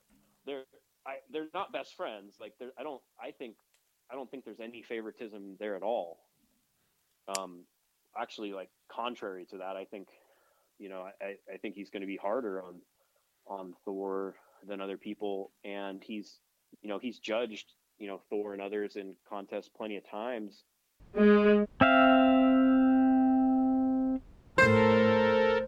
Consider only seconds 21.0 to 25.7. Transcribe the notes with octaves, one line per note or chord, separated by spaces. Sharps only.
G#3
C4 E5 F5
A2 A4 A#4 C5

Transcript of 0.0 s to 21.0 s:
they're I, they're not best friends. Like I don't I think I don't think there's any favoritism there at all. Um, actually, like contrary to that, I think you know I, I think he's going to be harder on on Thor than other people, and he's you know he's judged you know Thor and others in contests plenty of times.